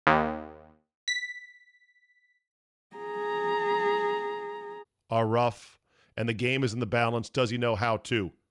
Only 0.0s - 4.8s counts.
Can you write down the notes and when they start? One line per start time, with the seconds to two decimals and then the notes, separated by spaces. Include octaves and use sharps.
0.07 D#2
1.08 B6
2.96 G#4 A#5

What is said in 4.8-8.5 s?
are rough and the game is in the balance. Does he know how to?